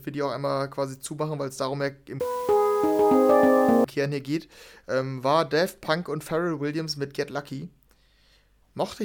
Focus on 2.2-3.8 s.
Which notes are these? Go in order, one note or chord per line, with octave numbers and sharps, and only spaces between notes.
B4
G#4
D#4
G#4
C4
D5
C4
A#3